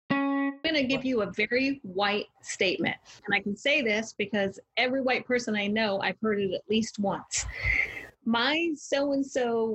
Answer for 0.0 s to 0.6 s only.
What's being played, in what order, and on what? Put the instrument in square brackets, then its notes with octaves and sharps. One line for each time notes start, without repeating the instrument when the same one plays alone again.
[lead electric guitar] C#4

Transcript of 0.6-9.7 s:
going to give you a very white statement. And I can say this because every white person I know, I've heard it at least once. My so and so